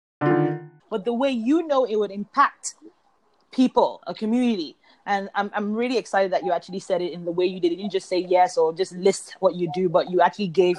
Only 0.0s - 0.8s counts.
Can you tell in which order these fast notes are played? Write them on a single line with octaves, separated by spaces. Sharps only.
D3 F4 D#3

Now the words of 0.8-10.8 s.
but the way you know it would impact people, a community. And I'm, I'm really excited that you actually said it in the way you did. You didn't just say yes or just list what you do, but you actually gave